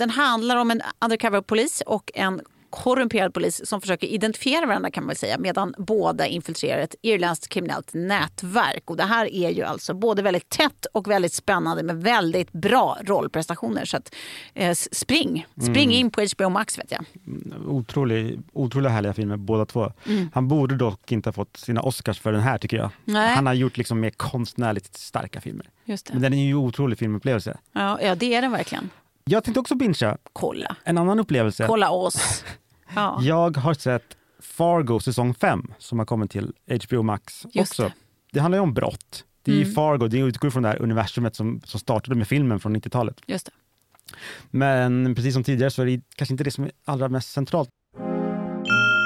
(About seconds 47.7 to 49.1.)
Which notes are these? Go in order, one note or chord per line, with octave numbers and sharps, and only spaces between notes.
F3 G#3 C4
A#2 G#3 F6 E7 G7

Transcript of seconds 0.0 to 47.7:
Den handlar om en undercover-polis och en korrumperad polis som försöker identifiera varandra kan man säga medan båda infiltrerar ett irländskt kriminellt nätverk. Och det här är ju alltså både väldigt tätt och väldigt spännande med väldigt bra rollprestationer. Så att, eh, spring, spring in på HBO Max vet jag. Otrolig, otroliga härliga filmer båda två. Han borde dock inte ha fått sina Oscars för den här tycker jag. Nej. Han har gjort liksom mer konstnärligt starka filmer. Men den är ju en otrolig filmupplevelse. Ja, ja, det är den verkligen. Jag tänkte också bingea Kolla. en annan upplevelse. Kolla oss. Ja. Jag har sett Fargo säsong 5 som har kommit till HBO Max Just också. det. Det. handlar ju om brott. Det är Mm. Fargo, det utgår från det här universumet som, som startade med filmen från 90-talet. Just det. Men precis som tidigare så är det kanske inte det som är allra mest centralt,